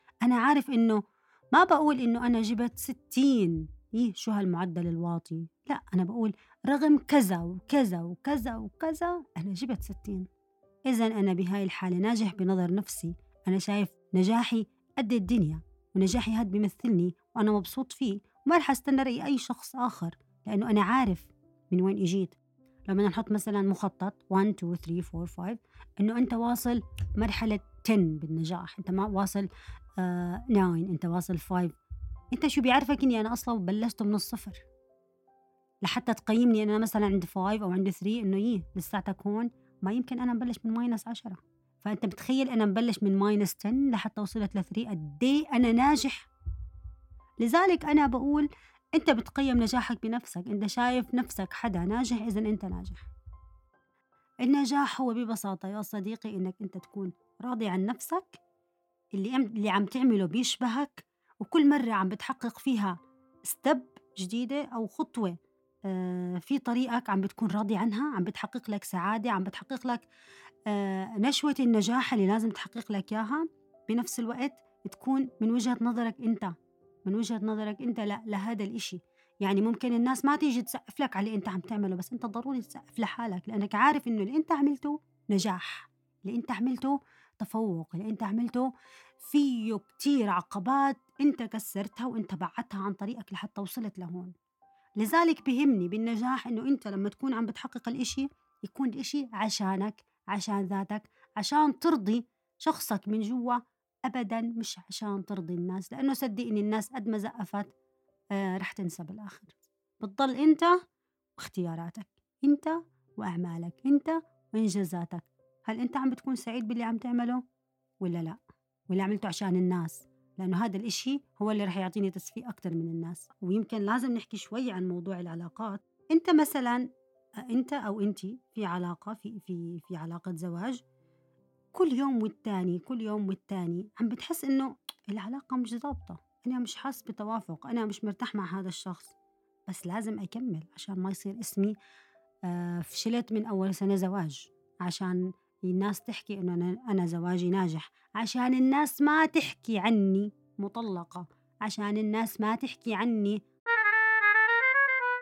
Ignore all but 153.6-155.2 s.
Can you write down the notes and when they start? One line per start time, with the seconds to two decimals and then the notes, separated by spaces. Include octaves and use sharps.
153.68 A#4
153.76 A4
153.84 G#4
153.92 A4
154.21 G#4
154.34 A4
154.48 A#4
154.61 C5
154.74 C#5
154.88 C5
155.01 B4